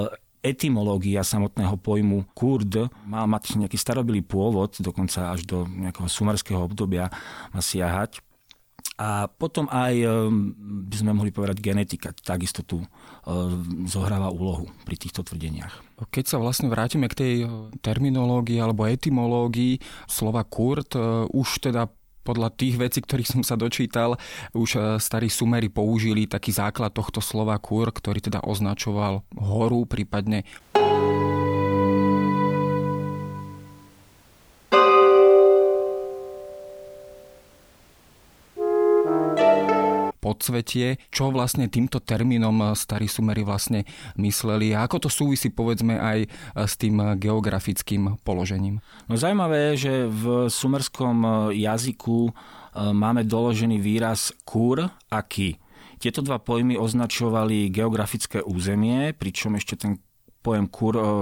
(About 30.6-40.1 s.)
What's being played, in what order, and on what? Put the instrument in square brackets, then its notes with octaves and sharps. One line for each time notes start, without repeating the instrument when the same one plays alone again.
[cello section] G2 D3 B4 [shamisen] G#4
[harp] G4 C5 D5 F#5 D#6
[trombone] F4 [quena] G#4
[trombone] D#3 [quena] E4
[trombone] G2 [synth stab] A#4 D5 E5 [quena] A5
[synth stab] A4